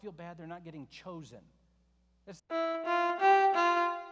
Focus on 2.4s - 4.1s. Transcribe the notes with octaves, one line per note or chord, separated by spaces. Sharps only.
E4
F4
G4
F4